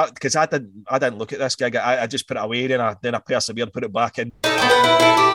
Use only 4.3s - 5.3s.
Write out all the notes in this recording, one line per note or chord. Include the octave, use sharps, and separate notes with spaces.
D#4 A4
B3 C#4 G5
B4 F#5
E4
E4 A4
G4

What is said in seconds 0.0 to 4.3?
because I didn't I didn't look at this gig. I, I just put it away and I then I persevered, put it back in